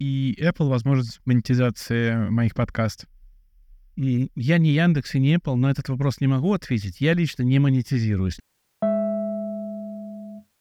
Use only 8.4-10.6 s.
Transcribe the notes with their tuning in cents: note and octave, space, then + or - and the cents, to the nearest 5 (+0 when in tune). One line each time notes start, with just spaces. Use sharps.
G#3 -5 E5 +0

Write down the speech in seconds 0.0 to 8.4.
и Apple возможность монетизации моих подкастов? И я не Яндекс и не Apple, на этот вопрос не могу ответить. Я лично не монетизируюсь